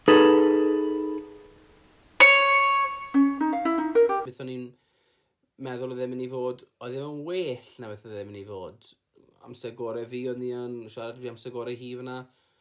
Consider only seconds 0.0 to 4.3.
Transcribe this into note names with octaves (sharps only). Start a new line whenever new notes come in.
D#4 G#4 A4 B4
C#5
C#4
D#4
F5
E4
D#4
A#4
G4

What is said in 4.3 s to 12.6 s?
beth o'n i'n meddwl oedd ddim yn ei fod, oedd ddim yn well na beth oedd ddim yn ei fod. Amser gorau fi o'n i yn siarad fi amser gorau hi fyna,